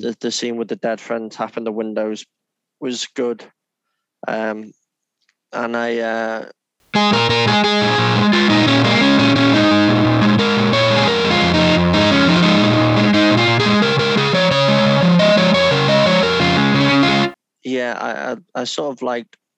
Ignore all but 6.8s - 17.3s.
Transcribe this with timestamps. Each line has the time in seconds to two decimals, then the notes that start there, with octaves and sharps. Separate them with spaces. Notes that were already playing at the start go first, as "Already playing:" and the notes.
6.95 G#3 G#4
7.12 A#2 A#4
7.29 A#2 A#4
7.47 G#3 G#4
7.64 G#3 G#4
7.81 A#2
7.98 A#2
8.16 G#3
8.33 G#3 F4
8.50 A#2 D#4
8.67 A#2 C#4
8.84 G#3 A#3
9.01 G#3 C#4
9.19 A#2 C#4
9.35 A#2 C#4
9.53 G#3 D#4
9.71 G#3
9.88 A#2
10.05 A#2
10.22 G#3
10.39 G#3 A#4
10.57 A#2
10.73 A#2 C#5
10.90 G#3
10.96 G#4
11.07 F2 A#4
11.24 G#3
11.31 F4
11.42 F2
11.54 D#4
11.60 F3
11.76 F2
11.94 G#3 D#4
12.11 F2 C#4
12.28 F3 D#4
12.35 F4
12.42 G#3 D#4
12.62 A#2
12.80 A#2
12.96 G#3
13.14 G#3 D#4
13.31 A#2
13.37 F4
13.47 A#2
13.60 G#4
13.66 G#3
13.82 C#3 A#4
13.99 G#3 A#4
14.17 C#3 G#4
14.33 F3 C#5
14.51 C#3 C#5
14.68 G#3
14.86 C#3
15.02 F3
15.19 G#3 D#5
15.37 F3 C#5
15.54 F2 C#5
15.71 C#3 A#4
15.88 G#3 D#5
16.06 F3 C#5
16.22 F2 A#4
16.40 C#3 F4
16.57 G#3
16.74 C#3
16.80 C#4
16.91 C#3
17.03 F4
17.08 G#3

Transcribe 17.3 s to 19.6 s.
yeah, I, I I sort of like